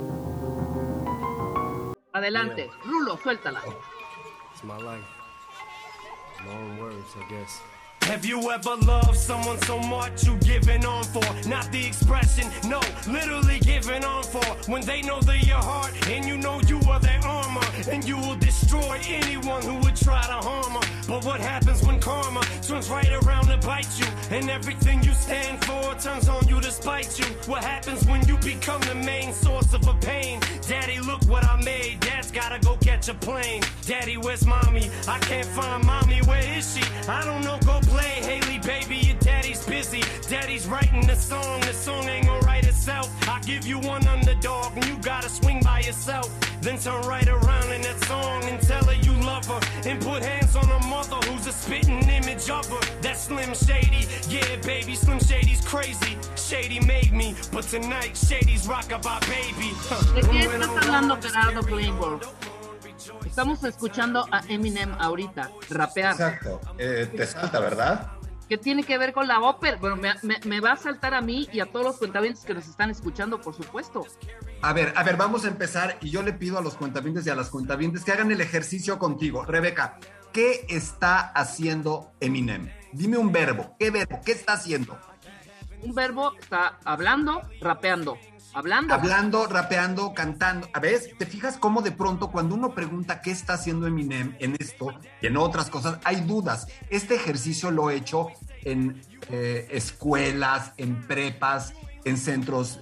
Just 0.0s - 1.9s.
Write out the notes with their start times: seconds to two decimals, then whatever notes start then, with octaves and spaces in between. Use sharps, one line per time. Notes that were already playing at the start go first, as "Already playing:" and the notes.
Already playing: C3 D#3
0.09 E2
0.25 E1
0.41 C3
0.58 E2
0.74 C3
0.90 D#3
1.06 A#3 B5
1.23 A#3 C6
1.39 B1 C6
1.56 B2 C#6
1.71 B2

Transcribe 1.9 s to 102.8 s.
Adelante. Rulo, suéltala. It's my life. Long words, I guess. Have you ever loved someone so much you giving on for? Not the expression, no, literally giving on for. When they know they're your heart and you know you are their armor, and you will destroy anyone who would try to harm her. But what happens when karma turns right around to bite you? And everything you stand for turns on you to spite you. What happens when you become the main source of a pain? Daddy, look what I made. Dad's gotta go catch a plane. Daddy, where's mommy? I can't find mommy. Where is she? I don't know. Go play, Haley, baby. Your daddy's busy. Daddy's writing the song. The song ain't gonna write itself. I give you one underdog and you gotta swing by yourself. Then turn right around in that song and tell her you love her. And put hands on her mother who's a spitting image of her. That Slim Shady. Yeah, baby, Slim Shady's crazy. Shady made me, but tonight Shady's rockabye baby. Huh. ¿De qué estás hablando, Gerardo? Estamos escuchando a Eminem ahorita, rapear. Exacto. Eh, te salta, ¿verdad? ¿Qué tiene que ver con la ópera? Bueno, me, me- me va a saltar a mí y a todos los cuentavientes que nos están escuchando, por supuesto. A ver, a ver, vamos a empezar y yo le pido a los cuentavientes y a las cuentavientes que hagan el ejercicio contigo. Rebeca, ¿qué está haciendo Eminem? Dime un verbo. ¿Qué verbo? ¿Qué está haciendo? Un verbo está hablando, rapeando. Hablando. Hablando, rapeando, cantando. A ver, ¿te fijas cómo de pronto cuando uno pregunta qué está haciendo Eminem en esto y en otras cosas, hay dudas? Este ejercicio lo he hecho en eh, escuelas, en prepas, en centros